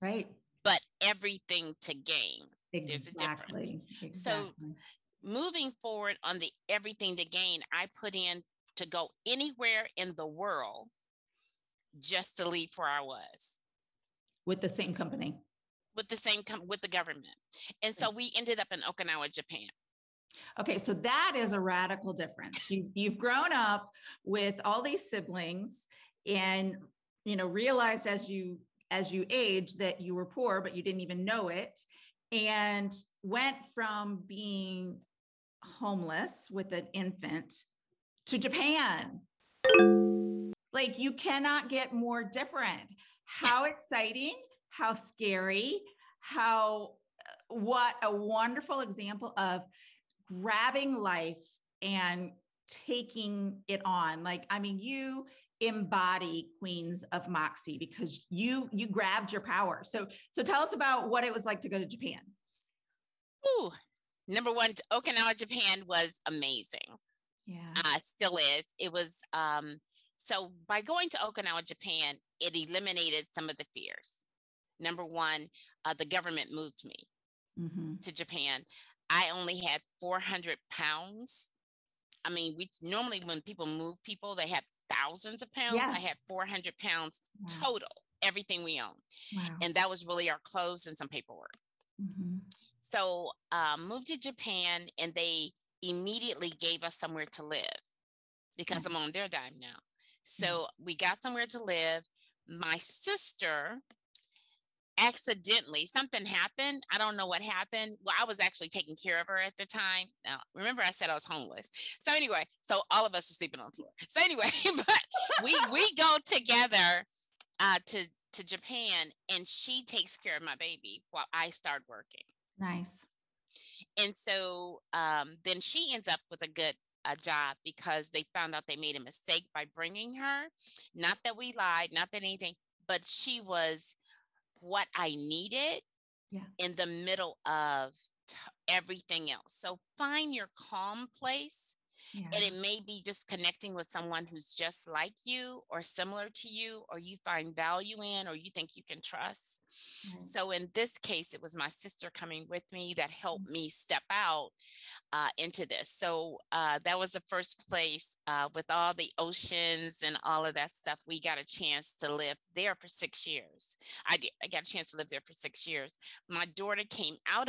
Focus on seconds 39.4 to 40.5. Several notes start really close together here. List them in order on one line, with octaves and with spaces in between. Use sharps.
C5 A4 F4 G#3